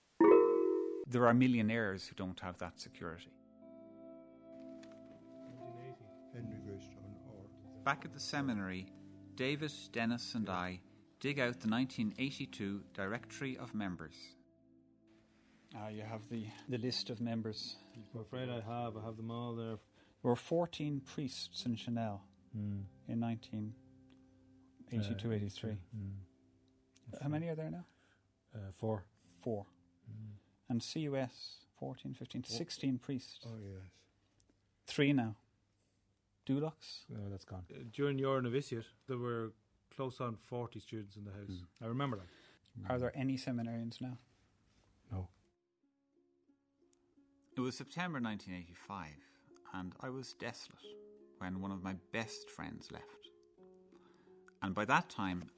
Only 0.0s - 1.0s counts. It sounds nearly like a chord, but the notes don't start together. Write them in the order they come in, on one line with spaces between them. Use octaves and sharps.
E4 G#4 F#4 A#4